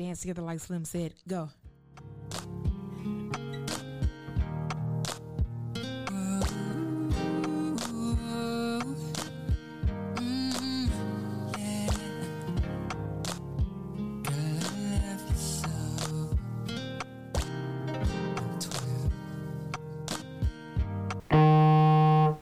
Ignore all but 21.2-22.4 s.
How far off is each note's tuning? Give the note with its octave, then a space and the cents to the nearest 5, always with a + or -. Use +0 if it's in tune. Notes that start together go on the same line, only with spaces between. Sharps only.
D#3 -10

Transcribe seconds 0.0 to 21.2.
your hands together like Slim said. Go.